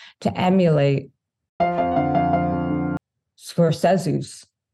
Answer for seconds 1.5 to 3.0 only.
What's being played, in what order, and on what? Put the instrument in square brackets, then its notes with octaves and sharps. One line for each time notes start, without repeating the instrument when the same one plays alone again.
[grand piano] F3 F5
F2 F5
F#5
D3 F5
F2 F5
F3 F5
F2
D3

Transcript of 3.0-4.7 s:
Scorsese's